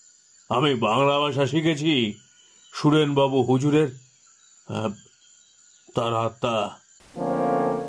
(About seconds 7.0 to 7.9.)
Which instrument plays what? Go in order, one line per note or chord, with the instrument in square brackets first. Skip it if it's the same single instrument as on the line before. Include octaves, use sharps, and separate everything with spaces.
[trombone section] D3 F3 A3 A#3 C4 C#4